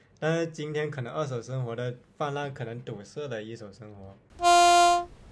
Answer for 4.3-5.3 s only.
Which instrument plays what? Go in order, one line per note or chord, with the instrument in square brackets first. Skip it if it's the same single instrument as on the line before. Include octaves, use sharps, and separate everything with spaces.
[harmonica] F4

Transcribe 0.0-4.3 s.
但是今天可能二手生活的泛滥可能堵塞了一手生活，